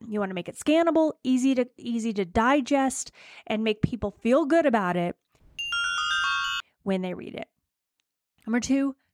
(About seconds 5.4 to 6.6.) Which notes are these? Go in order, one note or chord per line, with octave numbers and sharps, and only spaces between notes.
F7
F6
F#6
D#6
G6
C#6
F#7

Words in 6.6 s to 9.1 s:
when they read it. Number 2,